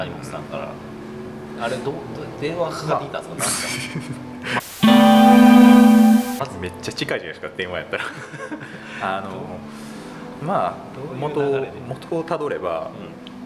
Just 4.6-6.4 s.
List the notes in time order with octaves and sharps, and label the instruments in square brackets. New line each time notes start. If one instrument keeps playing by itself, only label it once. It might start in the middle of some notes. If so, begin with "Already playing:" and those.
[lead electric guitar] A3 D5 [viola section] B3 G5